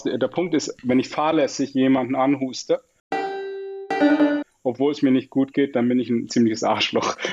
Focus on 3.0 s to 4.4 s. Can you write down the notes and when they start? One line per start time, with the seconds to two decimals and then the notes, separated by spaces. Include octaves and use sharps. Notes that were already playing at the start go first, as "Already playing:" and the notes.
3.12 G4
3.90 G4
4.00 D4
4.10 D#4
4.20 D4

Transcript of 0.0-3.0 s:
Der Punkt ist, wenn ich fahrlässig jemanden anhuste,